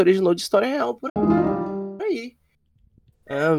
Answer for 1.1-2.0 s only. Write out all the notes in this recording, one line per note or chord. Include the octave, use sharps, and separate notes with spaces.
G#3
E3
F4
D#4
G3